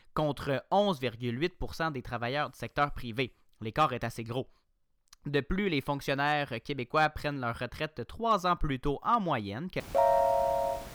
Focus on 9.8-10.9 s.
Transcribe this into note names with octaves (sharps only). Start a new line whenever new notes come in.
C#5 E5 F5 A#5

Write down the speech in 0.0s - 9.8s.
contre 11,8% des travailleurs du secteur privé. L'écart est assez gros. De plus, les fonctionnaires québécois prennent leur retraite trois ans plus tôt en moyenne que